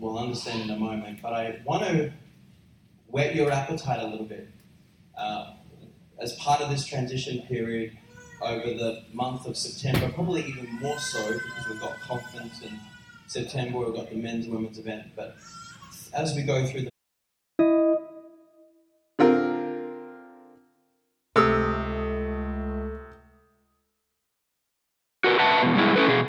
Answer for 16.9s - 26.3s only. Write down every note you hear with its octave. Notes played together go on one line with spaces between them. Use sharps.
E4 D#5
D3 C4 F4 A#4
C#2 C3 A3 D#6 E6
F#4 A#4 B4
B4 E5 F#5 A5
E2 B2
G2 B2 G#3 E4
C#4 E4 A4 B4
B2 G#4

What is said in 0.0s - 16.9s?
we'll understand in a moment. But I want to whet your appetite a little bit. Uh, as part of this transition period over the month of September, probably even more so because we've got conference in September, we've got the men's and women's event, but as we go through the